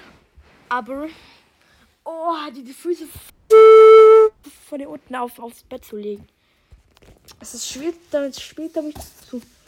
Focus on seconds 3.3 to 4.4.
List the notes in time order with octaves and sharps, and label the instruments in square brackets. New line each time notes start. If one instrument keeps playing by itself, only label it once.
[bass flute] A4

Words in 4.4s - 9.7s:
von hier unten auf, aufs Bett zu legen. Es ist schwierig, damit später mich zu,